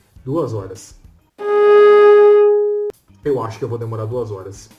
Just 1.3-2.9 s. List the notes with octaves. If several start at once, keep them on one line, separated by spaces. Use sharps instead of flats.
G#4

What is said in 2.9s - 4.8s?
Eu acho que eu vou demorar duas horas.